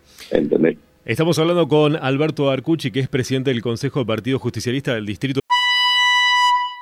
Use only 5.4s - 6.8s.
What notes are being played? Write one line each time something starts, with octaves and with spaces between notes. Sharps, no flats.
B5